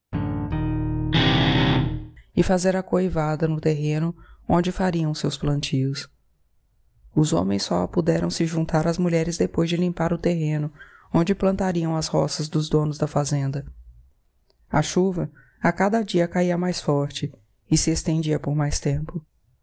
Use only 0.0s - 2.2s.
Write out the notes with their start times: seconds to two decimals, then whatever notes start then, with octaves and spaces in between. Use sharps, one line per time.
0.13 A1 F#2 D3
0.51 D#1 D#3
1.14 C3 E3